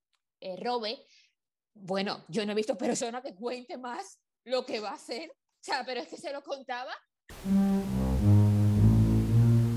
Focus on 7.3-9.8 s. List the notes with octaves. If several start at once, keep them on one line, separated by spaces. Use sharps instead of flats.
G3
C2
G#2
A1
A#2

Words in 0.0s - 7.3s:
eh, Robe, bueno, yo no he visto persona que cuente más lo que va a hacer, o sea, pero es que se lo contaba